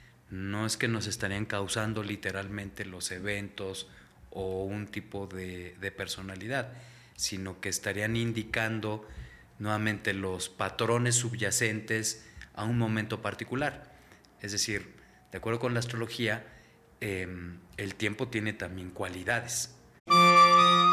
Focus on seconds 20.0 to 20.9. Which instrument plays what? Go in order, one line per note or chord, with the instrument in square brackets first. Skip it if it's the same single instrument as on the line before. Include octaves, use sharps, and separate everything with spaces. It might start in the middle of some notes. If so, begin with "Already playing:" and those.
[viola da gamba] F3 [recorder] D6
[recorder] D6
D#6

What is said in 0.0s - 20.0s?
no es que nos estarían causando literalmente los eventos o un tipo de, de personalidad, sino que estarían indicando nuevamente los patrones subyacentes a un momento particular. Es decir, de acuerdo con la astrología, Em, el tiempo tiene también cualidades